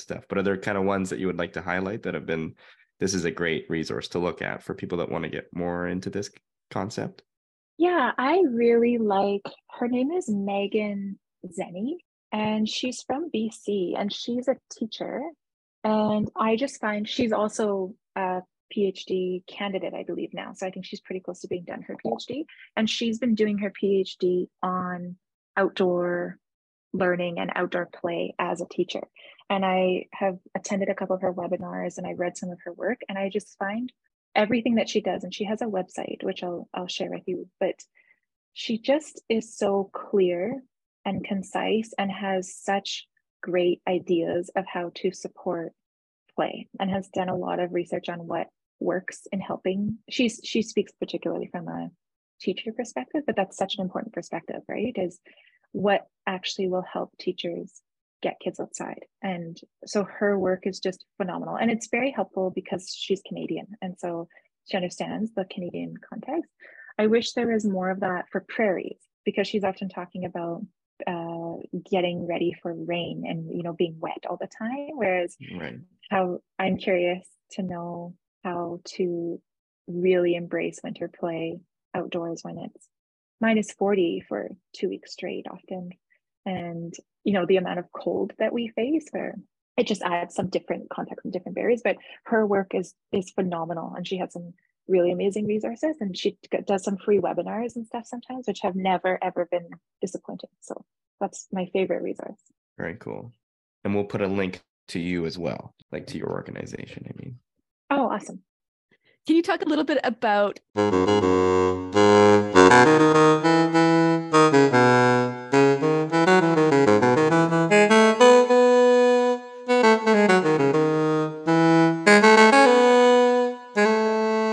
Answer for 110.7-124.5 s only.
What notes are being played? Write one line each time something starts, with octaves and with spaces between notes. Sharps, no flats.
G#2
F#2
G#2
F#2
G#2
F#2
B2
D#3
D#3
D#3
E3
E3
D#3
C#3
B2
C#3
D#3
E3
F#3
E3
D#3
C#3
G#2
B2
D#3
E3
E3
G#3
A3
B3
B3
B3
A3
A3
G#3
F#3
D#3
C#3
D#3
E3
G#3
A3
A3
C#4
B3
G#3
A3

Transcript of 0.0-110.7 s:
stuff but are there kind of ones that you would like to highlight that have been this is a great resource to look at for people that want to get more into this concept yeah i really like her name is Megan Zeni and she's from bc and she's a teacher and i just find she's also a PhD candidate, I believe now. So I think she's pretty close to being done her PhD. And she's been doing her PhD on outdoor learning and outdoor play as a teacher. And I have attended a couple of her webinars and I read some of her work and I just find everything that she does and she has a website which I'll I'll share with you, but she just is so clear and concise and has such great ideas of how to support play and has done a lot of research on what works in helping. She's she speaks particularly from a teacher perspective, but that's such an important perspective, right? Is what actually will help teachers get kids outside. And so her work is just phenomenal. And it's very helpful because she's Canadian. And so she understands the Canadian context. I wish there was more of that for prairies because she's often talking about uh, getting ready for rain and you know being wet all the time. Whereas right. how I'm curious to know how to really embrace winter play outdoors when it's minus 40 for two weeks straight often and you know the amount of cold that we face where it just adds some different context and different barriers but her work is is phenomenal and she has some really amazing resources and she does some free webinars and stuff sometimes which have never ever been disappointing. So that's my favorite resource. Very cool. And we'll put a link to you as well like to your organization i mean. Oh, awesome. Can you talk a little bit about